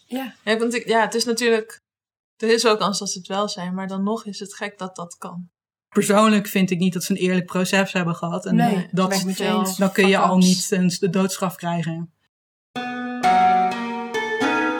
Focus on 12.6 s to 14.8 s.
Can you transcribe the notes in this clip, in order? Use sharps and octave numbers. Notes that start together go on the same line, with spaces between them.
B3
F#3 G3 A#3 F#4 D5 F#5
A#3
A4
B3 C#4 D#4 B4